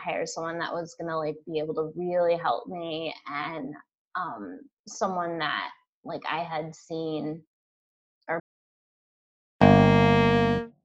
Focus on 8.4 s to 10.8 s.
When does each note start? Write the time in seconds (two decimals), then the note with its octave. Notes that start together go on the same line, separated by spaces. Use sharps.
9.61 G1 A#3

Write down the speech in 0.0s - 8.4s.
hire someone that was gonna like be able to really help me and um, someone that like I had seen or